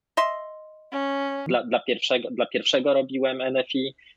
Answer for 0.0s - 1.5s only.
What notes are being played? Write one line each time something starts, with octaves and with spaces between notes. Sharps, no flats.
D#5 E5 C6
C#4